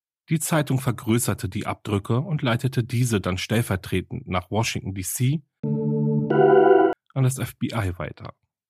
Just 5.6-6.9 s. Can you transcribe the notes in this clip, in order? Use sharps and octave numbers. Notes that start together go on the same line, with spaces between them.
D3 A3
E4 F#4 G4 B4 F5 F#5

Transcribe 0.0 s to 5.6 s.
Die Zeitung vergrößerte die Abdrücke und leitete diese dann stellvertretend nach Washington DC